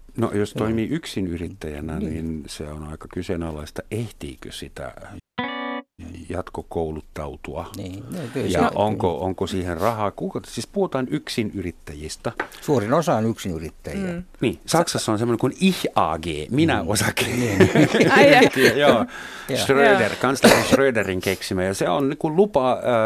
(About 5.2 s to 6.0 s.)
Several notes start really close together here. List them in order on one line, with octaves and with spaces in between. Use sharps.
B3 C#4 D5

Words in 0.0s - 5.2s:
No jos toimii yksin yrittäjänä, niin se on aika kyseenalaista, ehtiikö sitä